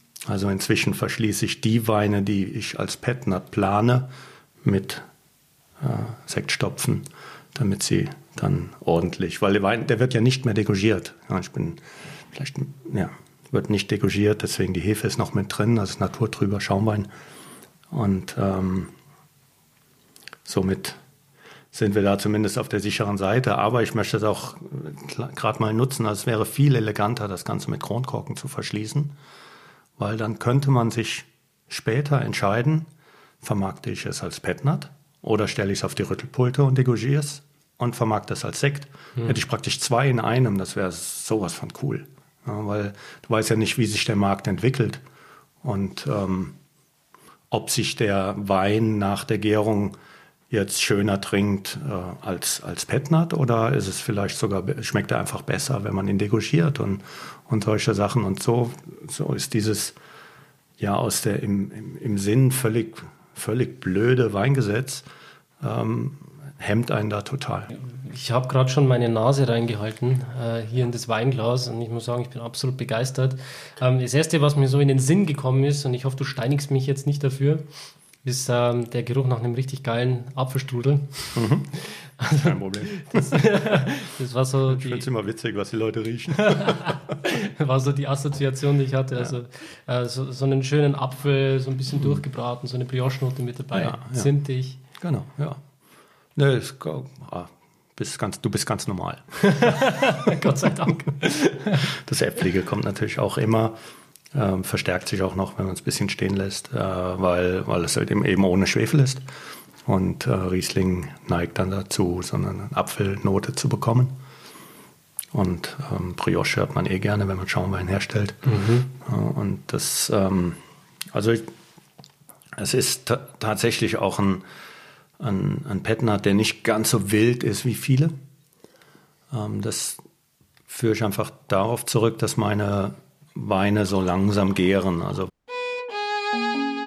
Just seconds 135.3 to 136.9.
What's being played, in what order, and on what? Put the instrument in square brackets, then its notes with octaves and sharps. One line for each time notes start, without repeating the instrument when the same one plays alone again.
[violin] B4
G#4
[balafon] A#3
C#4